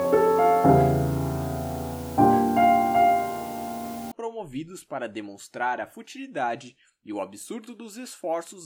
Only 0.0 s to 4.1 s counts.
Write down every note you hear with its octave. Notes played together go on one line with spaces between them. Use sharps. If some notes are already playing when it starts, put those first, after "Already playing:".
Already playing: F2 C#5
A4
F5
E2 C#3 G3 F5
A#2 G3 D4 G5
F5
F5